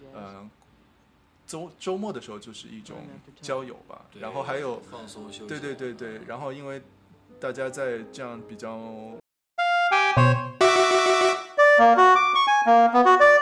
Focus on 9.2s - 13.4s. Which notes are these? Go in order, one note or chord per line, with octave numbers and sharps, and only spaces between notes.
F5
G4 G5 G#5
B2 C5 C#5
F#4 E5 D6
D5
A#3
F#4
D6
C#6
G#5
A#3
B3
F#4
D5